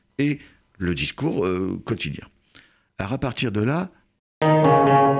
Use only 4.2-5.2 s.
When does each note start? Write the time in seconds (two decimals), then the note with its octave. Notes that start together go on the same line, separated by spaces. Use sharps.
4.42 D#3 D#4
4.64 C#3 C#4
4.87 C#3 C#4